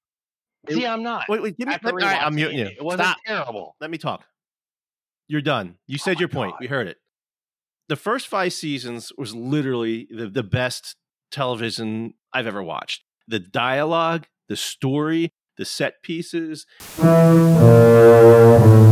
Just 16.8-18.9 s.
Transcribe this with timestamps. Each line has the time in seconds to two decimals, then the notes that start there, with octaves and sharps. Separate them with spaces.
16.99 E3
17.57 A#2
18.59 A2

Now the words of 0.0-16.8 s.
See, I'm not. Wait, wait, give me. After Let, all right, I'm rewatching muting you. it, It wasn't Stop. terrible. Let me talk. You're done. You oh said my your point. God. We heard it. The first five seasons was literally the, the best television I've ever watched. The dialogue, the story, the set pieces,